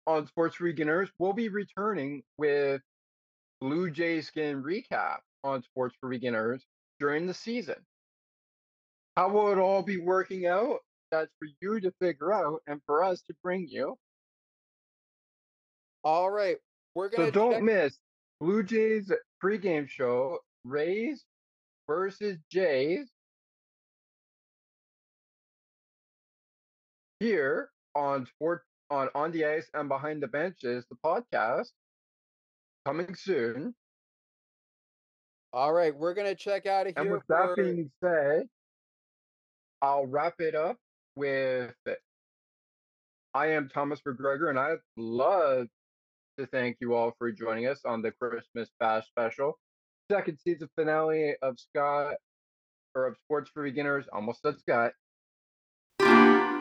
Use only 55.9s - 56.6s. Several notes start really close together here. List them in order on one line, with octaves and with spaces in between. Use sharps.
G4 F4 A#3 D4 B3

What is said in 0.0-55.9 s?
on Sports for Beginners, we'll be returning with Blue Jays skin recap on Sports for Beginners during the season. How will it all be working out? That's for you to figure out and for us to bring you. All right. We're gonna So don't check- miss Blue Jays pregame show, Rays versus Jays. Here on Sport on On the Ice and Behind the Benches, the podcast coming soon. All right, we're gonna check out of And here. with that being said, I'll wrap it up with I am Thomas McGregor, and I'd love to thank you all for joining us on the Christmas Bash special, second season finale of Scott or of Sports for Beginners. Almost said Scott